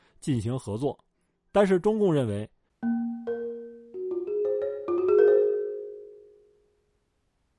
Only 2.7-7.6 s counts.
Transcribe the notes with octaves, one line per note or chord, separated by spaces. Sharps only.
A#3
A#4
F#4
F4
G#4
C5
C#5
F4
F#4
G#4
A#4
C5